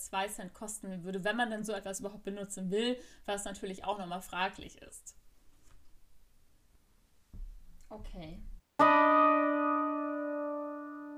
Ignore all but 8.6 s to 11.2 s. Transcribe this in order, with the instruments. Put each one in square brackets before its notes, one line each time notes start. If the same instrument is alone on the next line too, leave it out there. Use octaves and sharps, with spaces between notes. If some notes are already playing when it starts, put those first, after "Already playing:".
[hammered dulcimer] D4 D5 D#5 B5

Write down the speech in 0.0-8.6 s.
2 Cent kosten würde, wenn man dann so etwas überhaupt benutzen will, was natürlich auch nochmal fraglich ist. Okay.